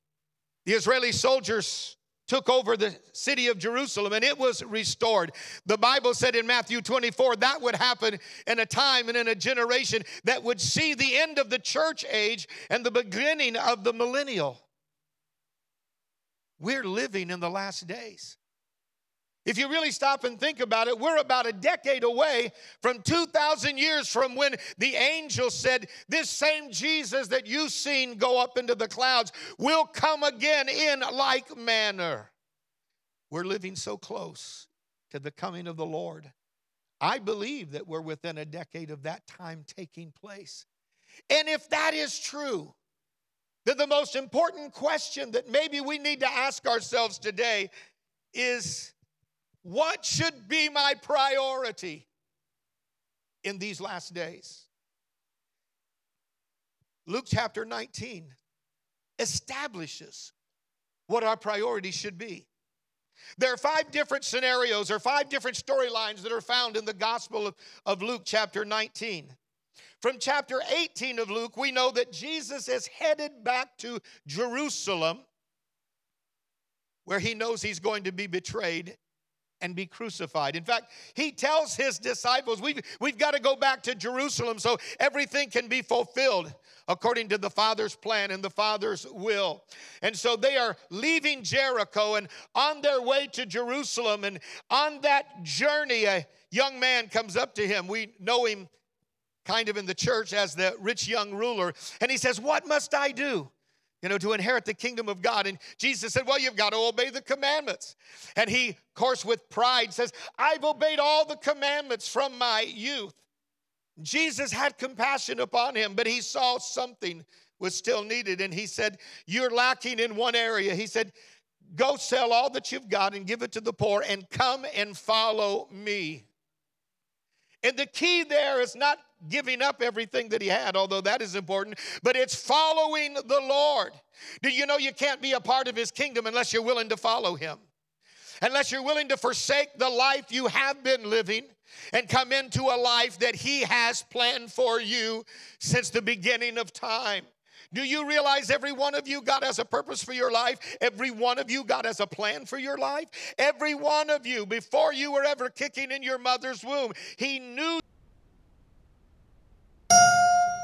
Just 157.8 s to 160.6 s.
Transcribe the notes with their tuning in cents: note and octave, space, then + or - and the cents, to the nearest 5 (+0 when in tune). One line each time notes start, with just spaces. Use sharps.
F5 +25